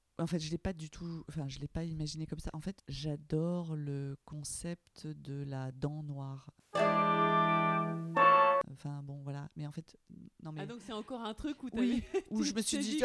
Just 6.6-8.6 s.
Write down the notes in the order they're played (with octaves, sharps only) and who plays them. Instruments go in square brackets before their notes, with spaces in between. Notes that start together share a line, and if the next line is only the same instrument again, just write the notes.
[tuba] E3 [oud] G#3 E4 D5 [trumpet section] D4 G4 D6
[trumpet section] A3 A#3 A5 [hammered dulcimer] C#5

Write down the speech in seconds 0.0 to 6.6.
En fait, je l'ai pas du tout. Enfin, je l'ai pas imaginé comme ça. En fait, j'adore le concept de la dent noire.